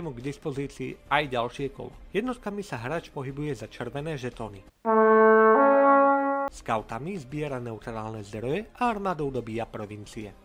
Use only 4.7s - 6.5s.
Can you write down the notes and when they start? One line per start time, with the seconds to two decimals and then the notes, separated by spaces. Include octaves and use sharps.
4.86 A3
5.56 C#4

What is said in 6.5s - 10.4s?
Skautami zbiera neutrálne zdroje a armádou dobíja provincie.